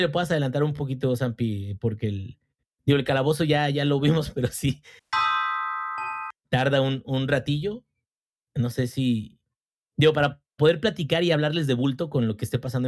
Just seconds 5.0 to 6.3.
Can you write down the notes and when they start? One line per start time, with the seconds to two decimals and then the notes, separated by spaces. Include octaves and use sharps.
5.13 A5 C6 D#6 E6 G6 B6
5.98 A5